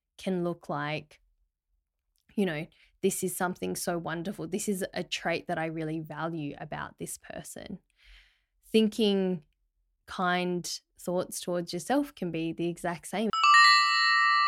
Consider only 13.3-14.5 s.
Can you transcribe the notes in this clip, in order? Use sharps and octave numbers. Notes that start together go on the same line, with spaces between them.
E6
D6
A#6
B6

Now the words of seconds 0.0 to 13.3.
can look like, you know, this is something so wonderful. This is a trait that I really value about this person. Thinking kind thoughts towards yourself can be the exact same.